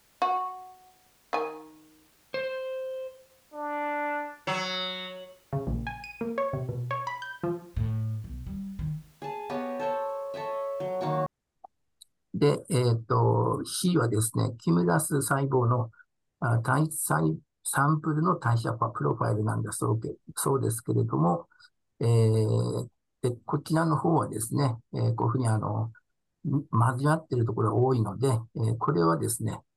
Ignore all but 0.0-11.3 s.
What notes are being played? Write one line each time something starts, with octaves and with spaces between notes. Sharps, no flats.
F#4
D#3 G#5
C5
D4
F#3
C#3
A#1
G#5
D#7
A#3
C#5
C3
B2
C#5
B5
G6
F3
A2
B1
G3
D#3
G#4 A5
B3 G4 C#5 D#5
A4 C5 C#5
A4 C#5 D#5 E5
F#3
D#3 A#3 F#4 C#5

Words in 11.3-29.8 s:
で、えっ、と、C はですね、キムラス細胞の あ体細サンプルの代謝プロファイルなんだそうけそうですけれども、えー、でこちらの方はですね、えー、こういうふうにあの、交わっているところが多いので、えー、これはですね、